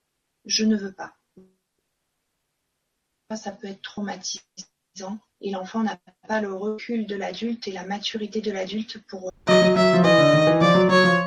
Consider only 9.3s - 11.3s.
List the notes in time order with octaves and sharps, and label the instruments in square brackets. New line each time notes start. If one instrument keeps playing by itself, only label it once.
[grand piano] F#3 [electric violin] D#5
[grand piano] F#3
[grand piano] F#3 [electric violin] E5
[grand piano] F3
[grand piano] E3 [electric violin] D#5
[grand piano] D3
D#3
E3
[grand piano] F3 [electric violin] D5
[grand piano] F#3
[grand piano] F#3 [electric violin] C#5
[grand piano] F3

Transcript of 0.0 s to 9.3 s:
Je ne veux pas. Ça, ça peut être traumatisant ans et l'enfant n'a pas le recul de l'adulte et la maturité de l'adulte pour,